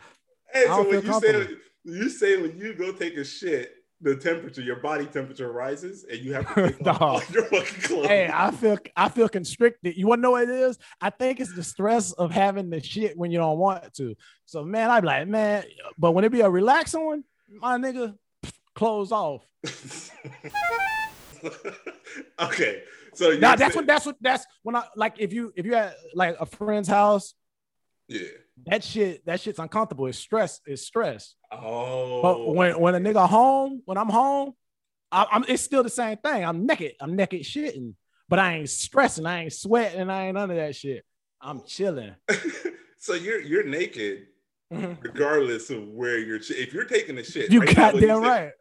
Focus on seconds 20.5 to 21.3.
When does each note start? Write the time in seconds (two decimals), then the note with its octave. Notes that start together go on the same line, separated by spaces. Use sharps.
20.55 G#5
20.62 F5
20.70 A#4
20.78 G5
20.86 A5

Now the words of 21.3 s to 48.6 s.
okay, so Now that's saying- what that's what that's when I like if you if you at like a friend's house, Yeah. that shit that shit's uncomfortable. It's stress. It's stress. Oh. But when when a nigga home, when I'm home, I, I'm it's still the same thing. I'm naked. I'm naked shitting, but I ain't stressing. I ain't sweating. I ain't none of that shit. I'm chilling. so you're you're naked Mhm. regardless of where you're. If you're taking a shit, You right now, goddamn said, right.